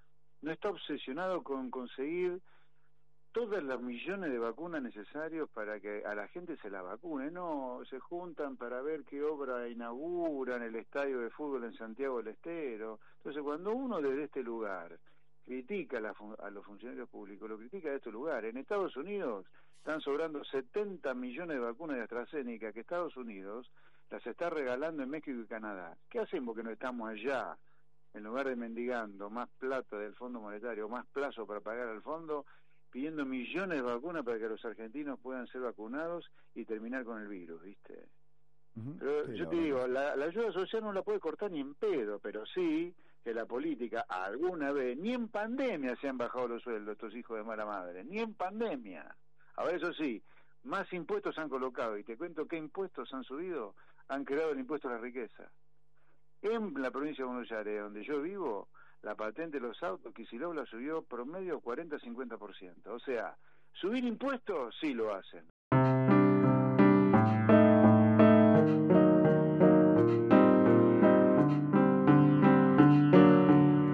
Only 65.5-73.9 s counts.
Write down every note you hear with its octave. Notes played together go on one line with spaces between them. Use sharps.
C3
G3 D4
C3
G3 D4
A2
A3 D#4
A2
A3 D#4
D#3
F#3 A#3 D#4
D#3
F#3 A#3 D#4
A#2
G3 C4 D#4
A#2
G3 C4 D#4
D3
G3 C4
D3
G3 C4
D3
F#3 A#3 D4
D3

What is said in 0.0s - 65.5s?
no está obsesionado con conseguir todas las millones de vacunas necesarios para que a la gente se la vacune. No, se juntan para ver qué obra inauguran el estadio de fútbol en Santiago del Estero. Entonces, cuando uno desde este lugar critica a, la a los funcionarios públicos, lo critica de este lugar. En Estados Unidos están sobrando 70 millones de vacunas de AstraZeneca que Estados Unidos las está regalando en México y Canadá. ¿Qué hacemos que no estamos allá? En lugar de mendigando más plata del Fondo Monetario, más plazo para pagar al fondo, pidiendo millones de vacunas para que los argentinos puedan ser vacunados y terminar con el virus, ¿viste? Pero Sí, yo te digo, la, la ayuda social no la puede cortar ni en pedo, pero sí que la política alguna vez, ni en pandemia se han bajado los sueldos estos hijos de mala madre, ni en pandemia. Ahora eso sí, más impuestos han colocado, y te cuento qué impuestos han subido, han creado el impuesto a la riqueza. En la provincia de Buenos Aires, donde yo vivo, la patente de los autos, Kicillof la subió promedio 40-50%. O sea, subir impuestos sí lo hacen.